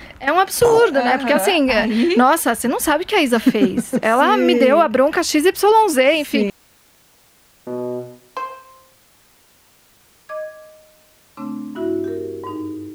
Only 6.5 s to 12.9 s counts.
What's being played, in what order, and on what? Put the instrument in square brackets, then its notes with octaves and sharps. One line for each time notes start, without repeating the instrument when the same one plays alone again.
[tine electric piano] B2
[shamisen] C5
[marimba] D#5 D6 G#6
C#3 A3 C4 D4
G2 E4 F#4 E5
G4 A#4
G#2 D#4